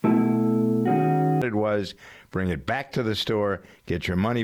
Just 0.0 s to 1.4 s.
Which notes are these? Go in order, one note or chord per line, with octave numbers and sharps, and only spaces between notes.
B2 A3 E4 A4
D#3 G#3 C#4 F#4